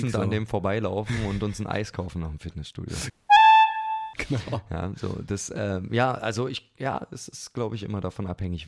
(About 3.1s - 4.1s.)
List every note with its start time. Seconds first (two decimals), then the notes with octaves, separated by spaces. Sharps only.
3.30 G#5
3.36 A5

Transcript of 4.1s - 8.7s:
genau. Ja, so, das, ähm, ja, also ich, ja, es ist, glaube ich, immer davon abhängig,